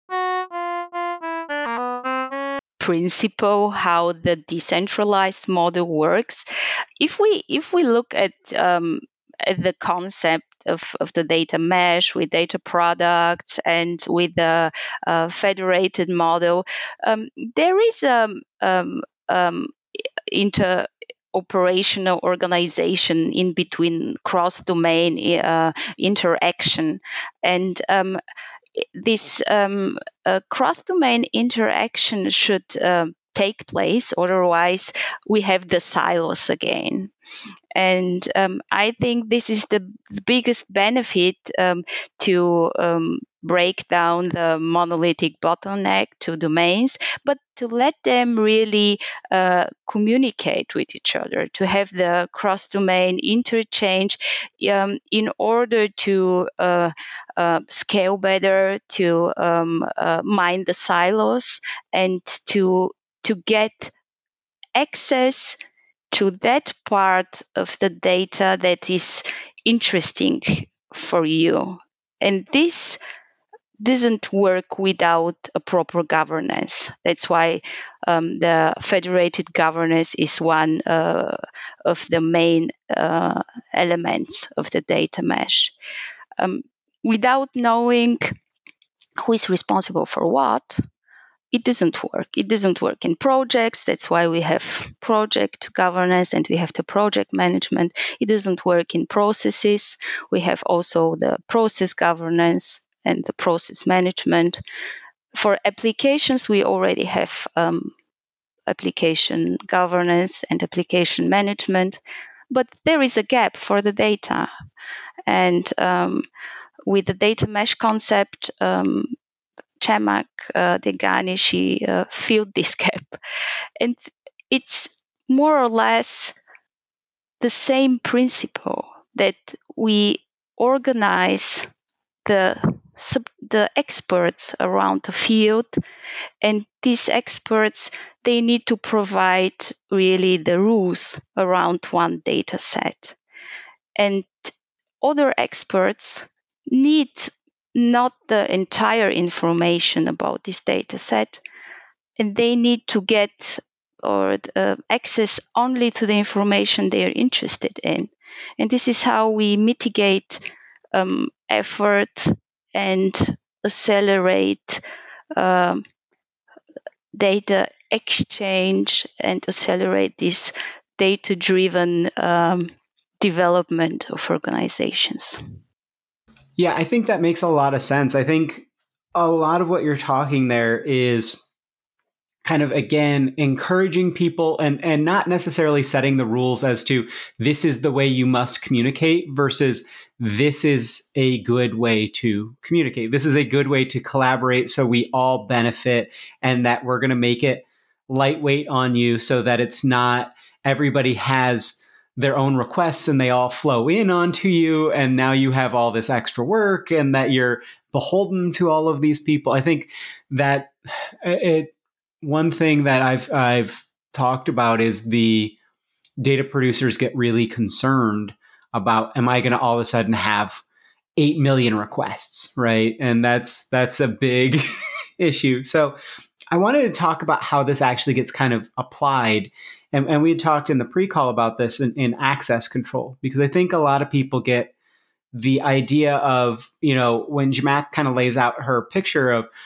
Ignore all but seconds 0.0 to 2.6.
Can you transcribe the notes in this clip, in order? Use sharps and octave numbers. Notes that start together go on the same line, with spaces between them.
F#4
F4
F4
E4
D4
A#3
B3
C4
C#4